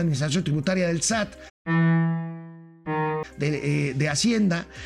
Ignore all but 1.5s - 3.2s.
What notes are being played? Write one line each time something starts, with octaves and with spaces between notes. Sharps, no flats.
E3
D#3